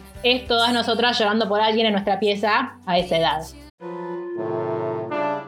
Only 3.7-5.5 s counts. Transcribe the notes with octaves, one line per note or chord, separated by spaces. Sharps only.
F3 F#3 F4 B4
A2 C3 D#3 F#3
C#3 G3 D4 E4